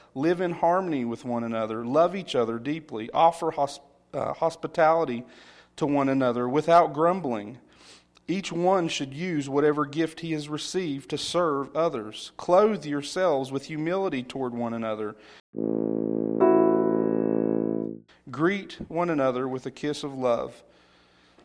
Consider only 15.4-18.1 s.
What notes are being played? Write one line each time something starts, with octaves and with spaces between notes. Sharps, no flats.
A1
E4 F#4